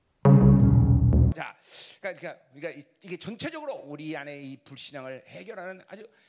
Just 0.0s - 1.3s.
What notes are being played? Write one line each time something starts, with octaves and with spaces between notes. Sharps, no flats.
C#3 G3 C#4
C2
D#1 B1 C#4
D2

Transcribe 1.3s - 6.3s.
자, 그러니까, 그러니까 이게 전체적으로 우리 안에 이 불신앙을 해결하는 아주